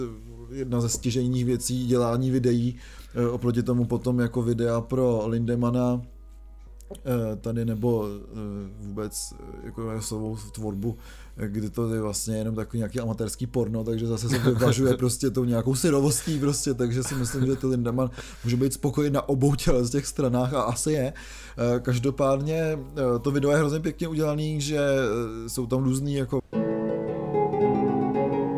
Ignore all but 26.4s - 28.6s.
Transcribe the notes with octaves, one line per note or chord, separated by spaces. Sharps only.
C#3 E3 A3 B4
B4
B4
D2 D3 F#3 A4
G#4
G4
D2 C3 E3 G#3 G#4
G4
F#4
F#4
D#2 C#3 F#3 A#3 C#4 G#4
A#4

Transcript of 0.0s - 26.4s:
jedna ze stěžejních věcí dělání videí, oproti tomu potom jako videa pro Lindemana, tady nebo vůbec jako svou tvorbu kdy to je vlastně jenom takový nějaký amatérský porno, takže zase se vyvažuje prostě tou nějakou syrovostí prostě, takže si myslím, že ty Lindemann může být spokojený na obou těle z těch stranách a asi je. Eh, každopádně eh, to video je hrozně pěkně udělaný, že eh, jsou tam různý jako